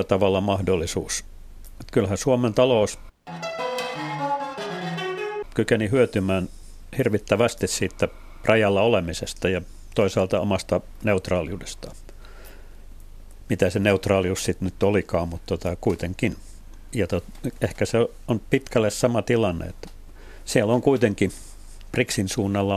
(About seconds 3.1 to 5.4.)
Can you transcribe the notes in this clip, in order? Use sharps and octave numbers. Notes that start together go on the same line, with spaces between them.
E2
E5
A#3
A#3
D3
C#4
C4
G3
F3
E3
F#4
G#4